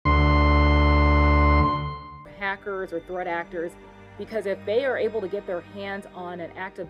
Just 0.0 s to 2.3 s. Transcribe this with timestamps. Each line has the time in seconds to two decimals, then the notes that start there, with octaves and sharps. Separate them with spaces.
0.05 D2 C6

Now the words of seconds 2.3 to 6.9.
hackers or threat actors because if they are able to get their hands on an Active